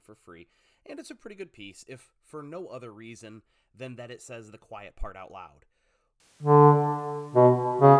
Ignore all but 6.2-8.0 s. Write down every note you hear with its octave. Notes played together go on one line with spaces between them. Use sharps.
D3
B2
C#3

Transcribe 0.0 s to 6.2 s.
for free, and it's a pretty good piece, if for no other reason than that it says the quiet part out loud.